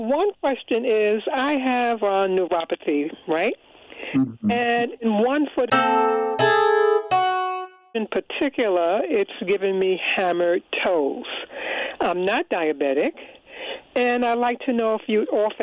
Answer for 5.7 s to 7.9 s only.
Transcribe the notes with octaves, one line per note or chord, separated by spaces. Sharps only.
A#3 C4 A4
E4 G#4 A4
F#4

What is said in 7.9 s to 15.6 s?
in particular, it's giving me hammered toes. I'm not diabetic, and I'd like to know if you'd offer